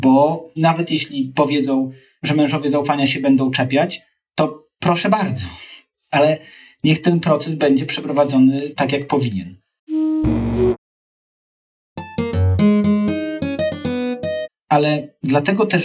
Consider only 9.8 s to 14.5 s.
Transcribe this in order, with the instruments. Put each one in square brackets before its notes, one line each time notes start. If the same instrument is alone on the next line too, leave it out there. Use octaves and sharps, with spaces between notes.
[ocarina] D#4
[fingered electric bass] B1 A2 A#3
[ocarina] F#4
[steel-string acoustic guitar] A5
A#3
F#2
G#3
G#3
D#4
C#4
D#5
D4
B3
D#5